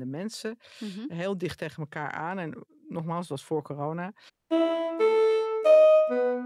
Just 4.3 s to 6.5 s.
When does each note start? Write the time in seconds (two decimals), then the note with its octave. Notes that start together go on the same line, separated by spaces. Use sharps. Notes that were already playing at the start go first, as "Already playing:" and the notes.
4.51 E4
5.00 A4
5.65 D#5
6.10 B3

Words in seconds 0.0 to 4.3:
mensen. Mhm. Heel dicht tegen elkaar aan. En nogmaals, dat was voor corona.